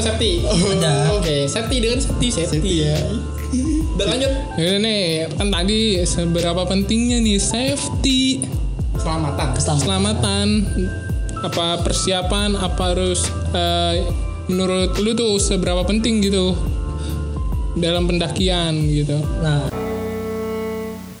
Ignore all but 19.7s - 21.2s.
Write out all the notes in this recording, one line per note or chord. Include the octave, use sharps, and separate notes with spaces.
B1 F#2 A3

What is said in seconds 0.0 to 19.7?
safety. Ada. Oke, safety dengan safety safety. safety ya Dan lanjut Ini nih, kan tadi seberapa pentingnya nih safety, selamatan. keselamatan keselamatan, apa persiapan, apa harus eh, menurut lu tuh seberapa penting gitu dalam pendakian gitu. Nah,